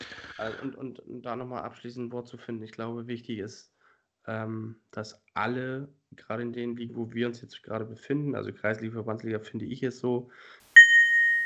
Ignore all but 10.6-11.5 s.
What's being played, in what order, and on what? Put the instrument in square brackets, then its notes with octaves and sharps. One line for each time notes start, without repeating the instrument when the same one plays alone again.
[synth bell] A#6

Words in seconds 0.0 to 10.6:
Also, und, und, und da nochmal abschließend ein Wort zu finden, ich glaube, wichtig ist, ähm, dass alle gerade in den Ligen, wo wir uns jetzt gerade befinden, also Kreisliga, Verbandsliga, finde ich es so,